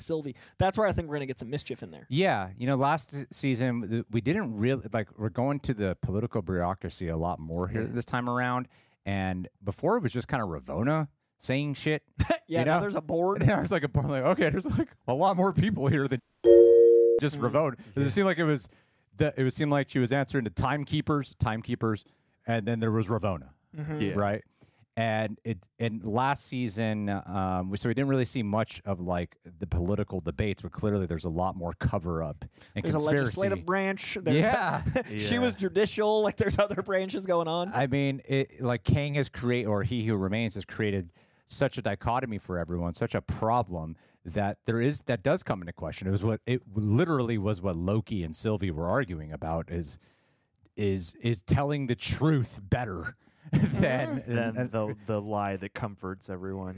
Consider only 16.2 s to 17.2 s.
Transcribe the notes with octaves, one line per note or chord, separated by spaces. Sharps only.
F4 A#4 C#5